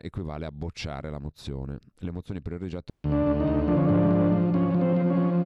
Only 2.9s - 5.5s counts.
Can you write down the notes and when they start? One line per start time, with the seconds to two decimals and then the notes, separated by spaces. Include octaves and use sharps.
3.04 D2
3.12 D4
3.26 D2
3.40 D#4
3.48 D2
3.68 F3 D4
3.77 C#4
3.85 G#2 D4
4.11 F3
4.32 F3
4.54 F3 C#4
4.74 F3
4.81 C4
4.96 F3
5.10 C#4
5.17 F3